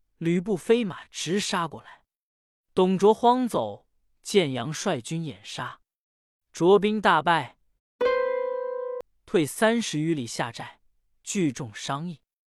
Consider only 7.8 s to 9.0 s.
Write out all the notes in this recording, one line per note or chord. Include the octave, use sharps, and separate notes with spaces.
B4 C5